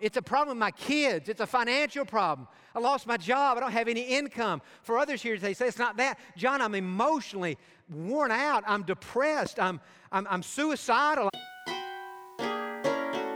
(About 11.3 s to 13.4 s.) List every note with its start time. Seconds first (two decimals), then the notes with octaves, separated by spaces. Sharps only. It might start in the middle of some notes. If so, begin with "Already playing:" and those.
11.33 F#5
11.66 F#4 G5 B5 C6
12.39 A#3 D4 G4 G#4
12.84 C#4 D4 E4 A#4
13.13 A3 F#4